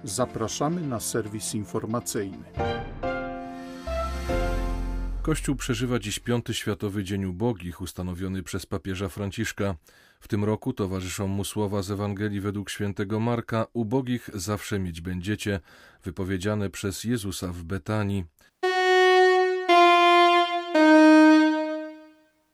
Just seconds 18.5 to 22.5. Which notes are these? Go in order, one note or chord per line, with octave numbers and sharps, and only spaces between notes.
F#4
F4
D#4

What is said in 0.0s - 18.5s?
Zapraszamy na serwis informacyjny. Kościół przeżywa dziś piąty Światowy Dzień Ubogich, ustanowiony przez papieża Franciszka. W tym roku towarzyszą mu słowa z Ewangelii według świętego Marka: Ubogich zawsze mieć będziecie, wypowiedziane przez Jezusa w Betanii.